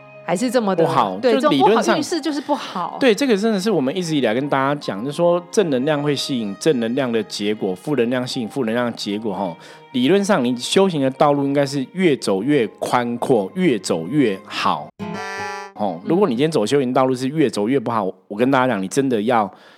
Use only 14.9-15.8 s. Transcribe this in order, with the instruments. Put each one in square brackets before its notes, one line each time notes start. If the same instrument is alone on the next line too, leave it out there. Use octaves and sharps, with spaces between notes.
[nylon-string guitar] E3 F3 G#3
[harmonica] G3 [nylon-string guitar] A4 E5 F#5
[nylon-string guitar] G#4 G#5